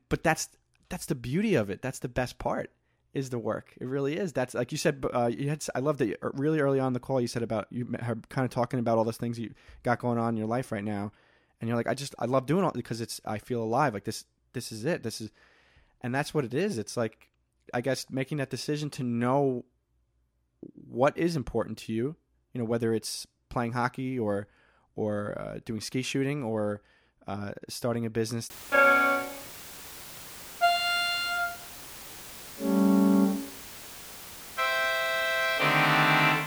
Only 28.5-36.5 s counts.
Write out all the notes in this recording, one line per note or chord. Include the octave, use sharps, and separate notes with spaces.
B2 C#4 C#5 D5
F5
G3 A3 C#4
C5 E5 G5
D3 D#3 A3 C4 D4 G4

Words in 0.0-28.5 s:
but that's that's the beauty of it. That's the best part is the work. It really is. That's like you said. Uh, you had. I love that really early on the call. You said about you kind of talking about all those things you got going on in your life right now, and you're like, I just I love doing all because it's I feel alive. Like this this is it. This is, and that's what it is. It's like I guess making that decision to know what is important to you. You know, whether it's playing hockey or or uh, doing ski shooting or uh, starting a business